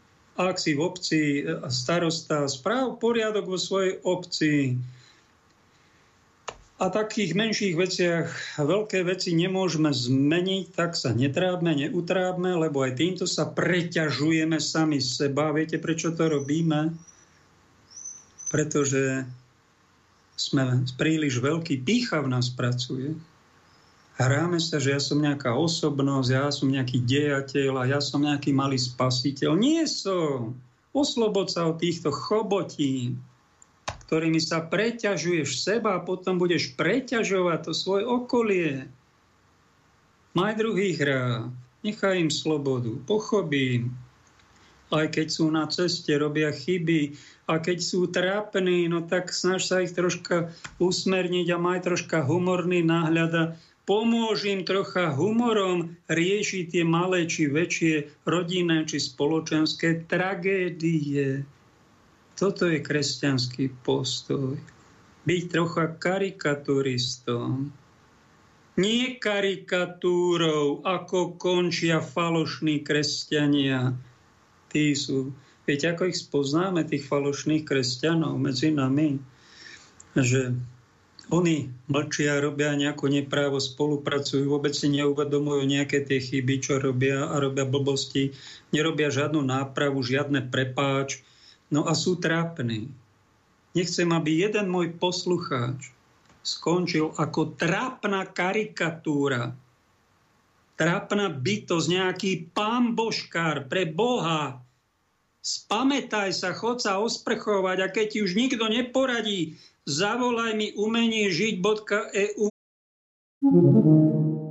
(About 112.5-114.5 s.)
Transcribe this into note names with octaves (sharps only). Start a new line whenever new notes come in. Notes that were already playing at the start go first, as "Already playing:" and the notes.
C#4
F3
C#3
A3
D#3